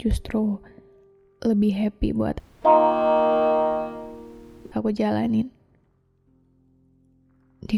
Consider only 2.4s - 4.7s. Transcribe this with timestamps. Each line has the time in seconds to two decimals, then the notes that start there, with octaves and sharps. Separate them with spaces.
2.65 D#3 A#3 D#4 F4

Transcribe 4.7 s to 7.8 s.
aku jalanin. Di